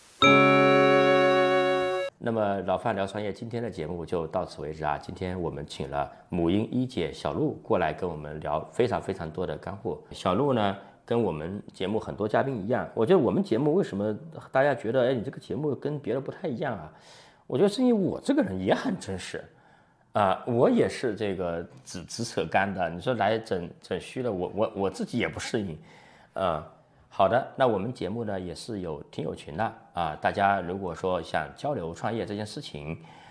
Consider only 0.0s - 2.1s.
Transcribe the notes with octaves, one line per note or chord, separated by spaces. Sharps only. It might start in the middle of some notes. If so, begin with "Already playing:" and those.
C#3 G#3 F#4 C#5 E6 D7